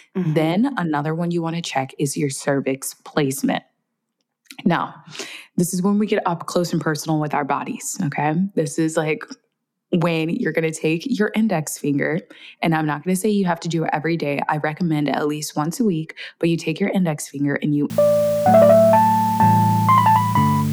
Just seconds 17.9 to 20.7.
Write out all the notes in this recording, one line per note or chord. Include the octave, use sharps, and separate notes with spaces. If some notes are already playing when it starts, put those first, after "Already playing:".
Already playing: A2 E3 A3
D5
A2 F#3 A3 F#5
E5
D5
E5
A5
A2 E3 G3 A5
C6
B5
A5
B5
G2 D3 A3 B5